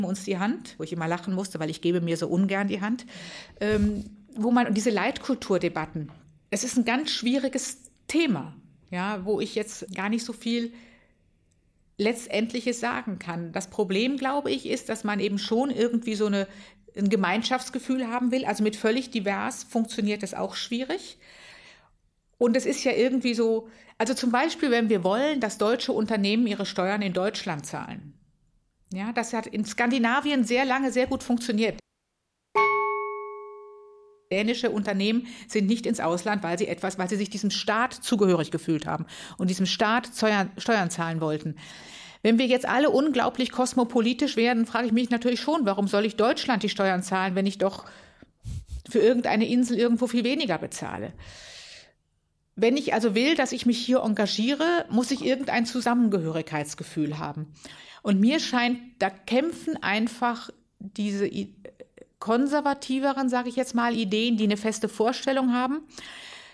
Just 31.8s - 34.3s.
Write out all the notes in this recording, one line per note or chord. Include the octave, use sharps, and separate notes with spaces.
G#4 A5 C#6 C#7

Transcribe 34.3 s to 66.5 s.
Dänische Unternehmen sind nicht ins Ausland, weil sie etwas, weil sie sich diesem Staat zugehörig gefühlt haben und diesem Staat Steuern, zahlen wollten. Wenn wir jetzt alle unglaublich kosmopolitisch werden, frage ich mich natürlich schon, warum soll ich Deutschland die Steuern zahlen, wenn ich doch für irgendeine Insel irgendwo viel weniger bezahle? Wenn ich also will, dass ich mich hier engagiere, muss ich irgendein Zusammengehörigkeitsgefühl haben. Und mir scheint, da kämpfen einfach diese konservativeren, sage ich jetzt mal, Ideen, die eine feste Vorstellung haben,